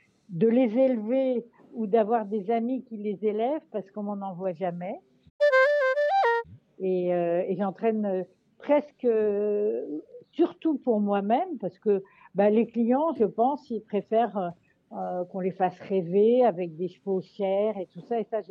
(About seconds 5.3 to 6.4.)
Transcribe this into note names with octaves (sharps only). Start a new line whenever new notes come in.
D5
C5
D5
C5
D5
G5
A#4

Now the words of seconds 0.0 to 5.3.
de les élever ou d'avoir des amis qui les élèvent parce qu'on m'en envoie jamais.